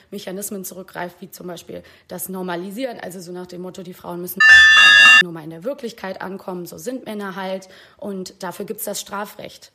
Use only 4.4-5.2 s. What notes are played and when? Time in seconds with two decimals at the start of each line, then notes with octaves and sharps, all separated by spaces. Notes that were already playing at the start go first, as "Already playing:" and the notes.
Already playing: D#6 A6
4.49 G6
4.77 D#6 G#6
5.05 D#6